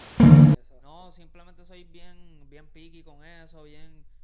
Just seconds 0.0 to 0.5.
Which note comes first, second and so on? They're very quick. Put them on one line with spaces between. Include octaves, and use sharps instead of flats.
A#3 D3 E3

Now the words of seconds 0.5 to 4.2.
no, simplemente soy bien, bien picky con eso, bien,